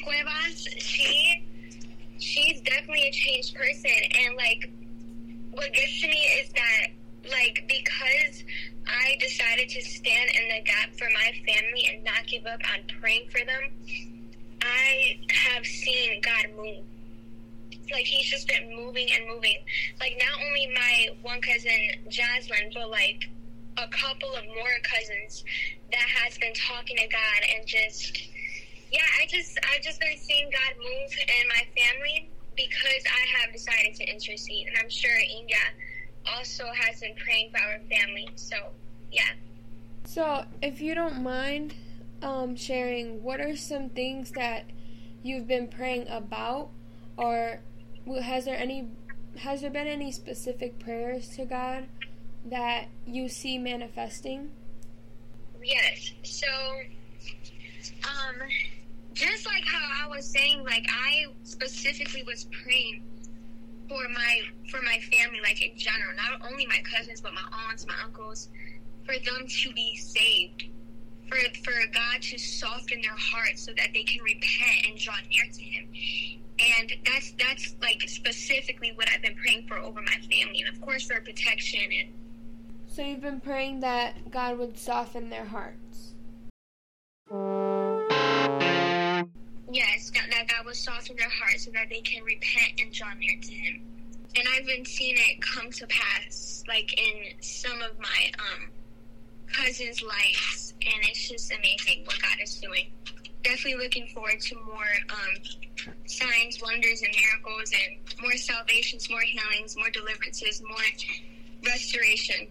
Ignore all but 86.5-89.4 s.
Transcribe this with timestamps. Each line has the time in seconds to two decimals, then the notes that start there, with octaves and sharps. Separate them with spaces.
87.31 G3 A4
88.11 C#3 C#4 C5
88.61 F3